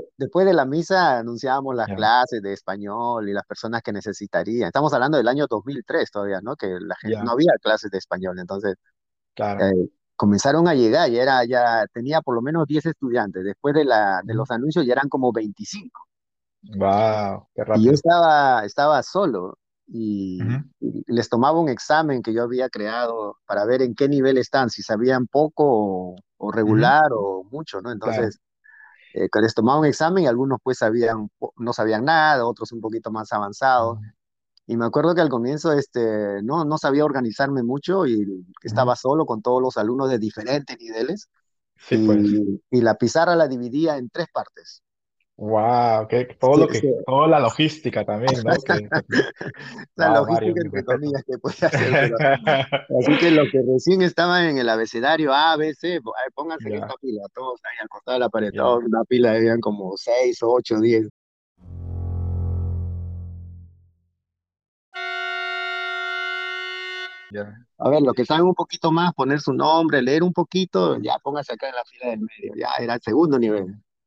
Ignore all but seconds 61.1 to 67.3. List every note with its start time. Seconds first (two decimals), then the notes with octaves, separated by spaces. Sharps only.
61.62 F1 F2
64.94 F#4 F5 F#5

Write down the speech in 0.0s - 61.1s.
después de la misa anunciábamos las Ya, clases de español y las personas que necesitarían. Estamos hablando del año 2003 todavía, ¿no? Que la gente, no ya, había clases de español, entonces claro. eh, comenzaron a llegar, y era, ya tenía por lo menos 10 estudiantes, después de, la, de los anuncios ya eran como 25, Wow, qué y yo rápido. estaba, estaba solo, y, Ujú, y les tomaba un examen que yo había creado para ver en qué nivel están, si sabían poco o, o regular o mucho, ¿no? Claro. Entonces, eh, que les tomaba un examen y algunos pues sabían, no sabían nada, otros un poquito más avanzados. Y me acuerdo que al comienzo este, no, no sabía organizarme mucho y estaba solo con todos los alumnos de diferentes niveles Sí, pues. y la pizarra la dividía en tres partes. Wow, que todo Sí, lo sí. que, toda la logística también, ¿no? Que, La wow, logística entre comillas que podía hacer, pero así que los que recién estaban en el abecedario A, B, C, pónganse en esta Ya, fila, todos ahí al costado de la pared, ya, todos una pila, habían como seis, ocho, diez.